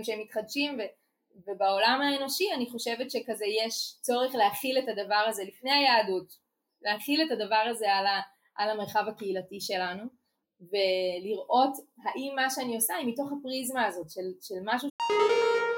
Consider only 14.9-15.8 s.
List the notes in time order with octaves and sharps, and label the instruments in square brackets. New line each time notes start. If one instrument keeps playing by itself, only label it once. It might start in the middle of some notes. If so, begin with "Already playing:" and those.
[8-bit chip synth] A#5
G#4
A4
A#4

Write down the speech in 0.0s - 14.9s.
שהם מתחדשים ו, ובעולם האנושי אני חושבת שכזה יש צורך להכיל את הדבר הזה לפני היהדות, להכיל את הדבר הזה על, ה, על המרחב הקהילתי שלנו ולראות האם מה שאני עושה היא מתוך הפריזמה הזאת של, של משהו